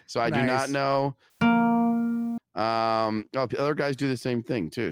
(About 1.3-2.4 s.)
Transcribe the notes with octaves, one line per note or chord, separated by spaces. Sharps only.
A#3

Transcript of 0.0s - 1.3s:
So I do not know.